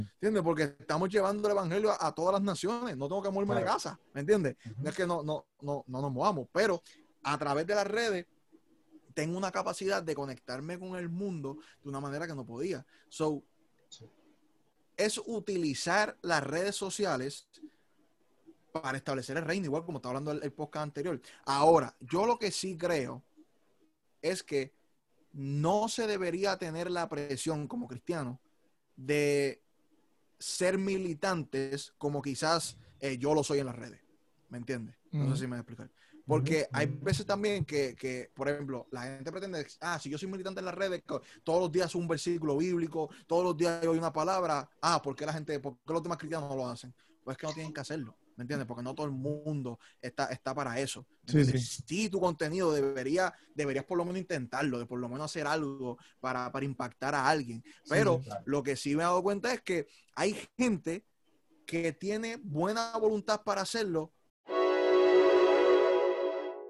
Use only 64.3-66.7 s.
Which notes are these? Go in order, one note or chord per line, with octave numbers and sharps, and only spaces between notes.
D#4 F#4 G#4 B4 C#5 E5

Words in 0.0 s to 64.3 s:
¿Entiendes? Porque estamos llevando el evangelio a, a todas las naciones. No tengo que moverme de Claro. casa. ¿Me entiendes? No es que no, no, no, no nos movamos, pero a través de las redes tengo una capacidad de conectarme con el mundo de una manera que no podía. So, Sí. es utilizar las redes sociales para establecer el reino, igual como estaba hablando el, el podcast anterior. Ahora, yo lo que sí creo es que no se debería tener la presión como cristiano de ser militantes como quizás eh, yo lo soy en las redes. ¿Me entiendes? No sé si me voy a explicar. Porque hay veces también que, que, por ejemplo, la gente pretende, ah, si yo soy militante en las redes, todos los días un versículo bíblico, todos los días hay una palabra, ah, ¿por qué la gente, por qué los demás cristianos no lo hacen? Pues es que no tienen que hacerlo, ¿me entiendes? Porque no todo el mundo está, está para eso. ¿me Sí, tu contenido debería, deberías por lo menos intentarlo, de por lo menos hacer algo para, para impactar a alguien. Pero sí, claro. lo que sí me he dado cuenta es que hay gente que tiene buena voluntad para hacerlo,